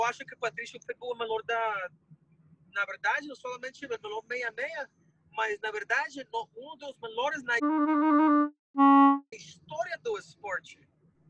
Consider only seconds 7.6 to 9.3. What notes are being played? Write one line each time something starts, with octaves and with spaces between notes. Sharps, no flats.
D4
D#4
D4
D#4
D4
D#4
D4
D#4
D4
C#4